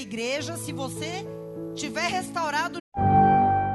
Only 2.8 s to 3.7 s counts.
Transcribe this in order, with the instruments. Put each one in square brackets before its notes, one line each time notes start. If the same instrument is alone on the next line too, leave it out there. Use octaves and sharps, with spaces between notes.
[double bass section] G1 [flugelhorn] G5